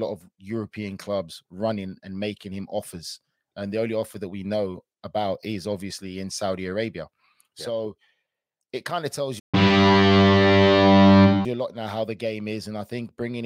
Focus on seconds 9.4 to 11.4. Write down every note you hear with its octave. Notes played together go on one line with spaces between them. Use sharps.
G2 G3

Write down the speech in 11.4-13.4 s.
you a lot now how the game is. And I think bringing